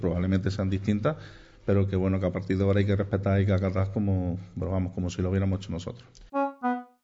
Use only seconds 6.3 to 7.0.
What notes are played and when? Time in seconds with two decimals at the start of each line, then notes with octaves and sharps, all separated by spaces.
6.34 C#4
6.63 B3